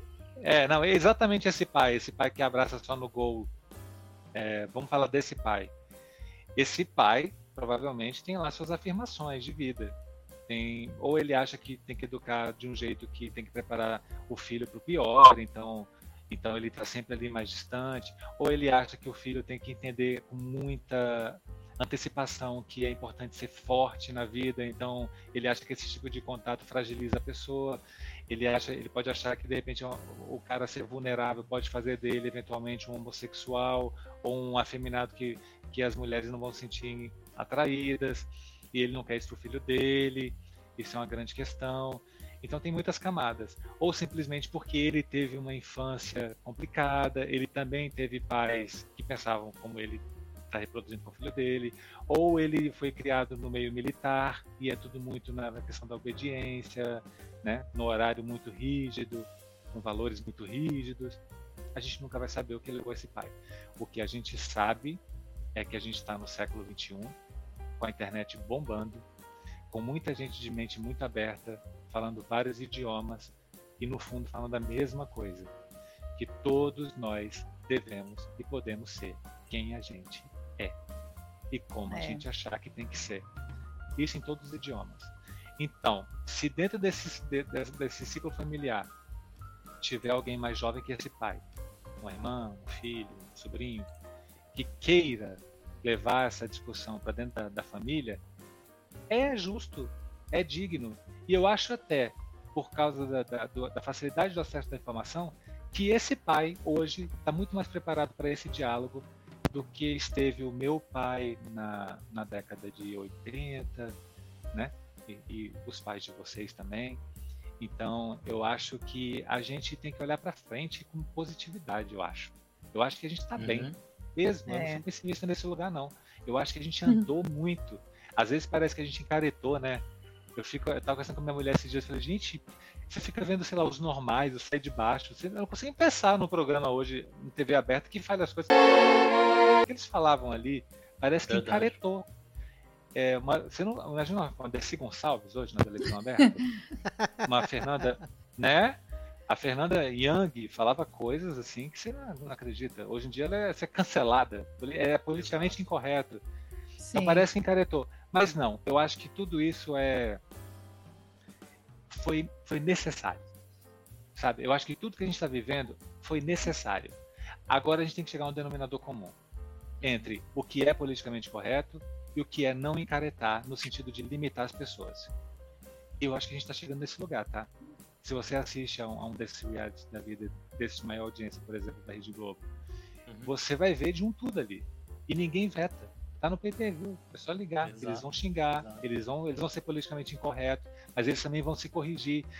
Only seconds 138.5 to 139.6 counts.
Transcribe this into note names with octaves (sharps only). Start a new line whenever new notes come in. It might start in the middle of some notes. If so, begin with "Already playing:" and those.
Already playing: A#3 C#4 F#4 A4 C5
A#3 F4 A#4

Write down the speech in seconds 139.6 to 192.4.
que eles falavam ali. Parece que Verdade. encaretou. É, uma, você não imagina uma Desi Gonçalves hoje na televisão aberta? uma Fernanda, né? A Fernanda Young falava coisas assim que você não, acredita. Hoje em dia ela é, é cancelada, é politicamente incorreto. Sim. Então parece que encaretou. Mas não, eu acho que tudo isso é foi, foi necessário. Sabe? Eu acho que tudo que a gente está vivendo foi necessário. Agora a gente tem que chegar a um denominador comum entre o que é politicamente correto e o que é não encaretar no sentido de limitar as pessoas. Eu acho que a gente está chegando nesse lugar, tá? Se você assiste a um, a um desses realities da vida, desses de maior audiência, por exemplo, da Rede Globo, você vai ver de um tudo ali. E ninguém veta. Tá no PTV, é só ligar. Exato. Eles vão xingar, Exato. eles vão, eles vão ser politicamente incorretos, mas eles também vão se corrigir.